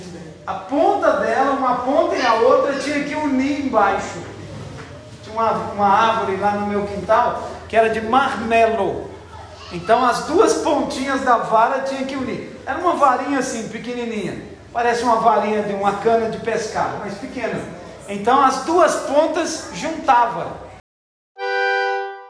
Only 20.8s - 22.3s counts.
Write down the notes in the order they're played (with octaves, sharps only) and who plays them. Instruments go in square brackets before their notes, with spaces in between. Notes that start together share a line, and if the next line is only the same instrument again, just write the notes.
[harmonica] G4 B4 G5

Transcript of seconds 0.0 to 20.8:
A ponta dela, uma ponta e a outra, tinha que unir embaixo. Tinha uma, uma árvore lá no meu quintal que era de marmelo. Então as duas pontinhas da vara tinha que unir. Era uma varinha assim, pequenininha. Parece uma varinha de uma cana de pescar, mas pequena. Então as duas pontas juntava.